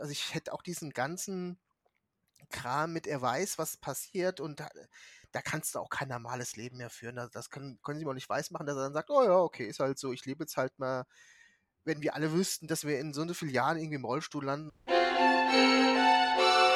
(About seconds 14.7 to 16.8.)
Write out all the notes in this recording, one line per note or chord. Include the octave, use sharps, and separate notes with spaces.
C4 F4 F#4 G#4
A5
C4 G#4 A#4 G5 E6 C#7
F#5 A5
F#4 A4 C5 F#5 D6 E6